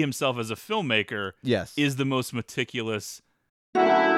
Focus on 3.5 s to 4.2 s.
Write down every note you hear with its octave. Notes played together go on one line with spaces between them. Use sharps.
F#2 D3 A3 E4 F#4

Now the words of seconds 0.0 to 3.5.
himself as a filmmaker Yes. is the most meticulous